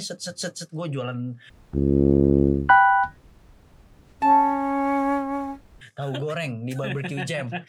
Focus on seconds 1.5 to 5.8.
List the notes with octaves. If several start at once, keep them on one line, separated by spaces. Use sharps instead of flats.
C#2
G5 B5 F#6
C#4 A5